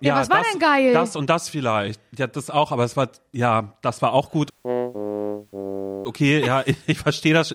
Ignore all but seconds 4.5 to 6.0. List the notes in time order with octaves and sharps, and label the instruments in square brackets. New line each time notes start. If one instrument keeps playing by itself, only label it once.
[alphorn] B2
G#2
G2